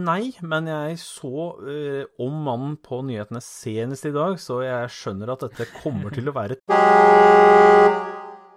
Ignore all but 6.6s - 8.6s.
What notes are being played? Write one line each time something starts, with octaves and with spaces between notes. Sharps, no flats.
F#3 G#3 G4 G#4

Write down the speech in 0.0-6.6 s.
nei, men jeg så eh, om mannen på nyhetene senest i dag, så jeg skjønner at dette kommer til å være